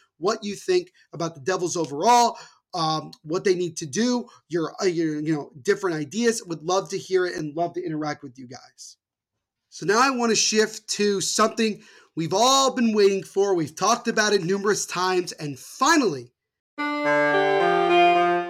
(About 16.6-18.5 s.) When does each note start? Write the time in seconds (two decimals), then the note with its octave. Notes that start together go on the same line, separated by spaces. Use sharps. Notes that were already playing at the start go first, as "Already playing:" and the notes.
16.77 D4
17.05 D3
17.32 G4
17.59 F3
17.87 F4
18.15 F3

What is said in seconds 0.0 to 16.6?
what you think about the Devils overall um, what they need to do, your, uh, your, you know, different ideas. Would love to hear it and love to interact with you guys. So now I want to shift to something we've all been waiting for. We've talked about it numerous times, and finally,